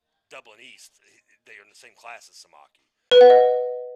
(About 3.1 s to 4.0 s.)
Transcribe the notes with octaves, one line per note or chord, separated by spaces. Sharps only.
B4
F#5
D#5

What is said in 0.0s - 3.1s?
Dublin East. They are in the same class as Samaki,